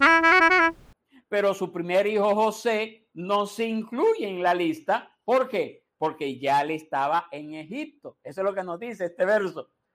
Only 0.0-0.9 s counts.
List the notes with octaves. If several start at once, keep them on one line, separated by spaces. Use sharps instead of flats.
C#4
E4
E4
F#4
E4
F#4
E4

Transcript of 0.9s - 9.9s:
Pero su primer hijo José no se incluye en la lista. ¿Por qué? Porque ya le estaba en Egipto. Eso es lo que nos dice este verso.